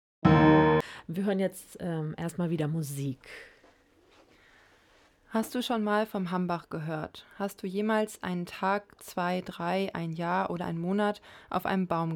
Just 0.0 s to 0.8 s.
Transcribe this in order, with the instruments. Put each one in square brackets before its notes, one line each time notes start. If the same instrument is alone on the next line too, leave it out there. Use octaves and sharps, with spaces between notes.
[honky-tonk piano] D#2 [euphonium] D#3